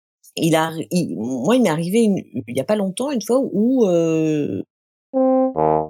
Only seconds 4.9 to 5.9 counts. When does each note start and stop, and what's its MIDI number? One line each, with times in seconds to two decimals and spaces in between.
5.15 5.46 60
5.56 5.80 39